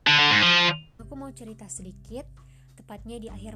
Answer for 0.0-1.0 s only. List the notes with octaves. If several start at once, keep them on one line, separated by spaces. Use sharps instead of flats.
D3
D3
G#2
F3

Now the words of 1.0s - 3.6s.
aku mau cerita sedikit Tepatnya di akhir